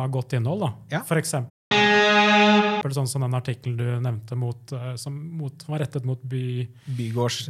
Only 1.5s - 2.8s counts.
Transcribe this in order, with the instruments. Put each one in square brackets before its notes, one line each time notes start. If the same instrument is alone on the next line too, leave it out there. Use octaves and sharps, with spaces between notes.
[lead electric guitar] G#3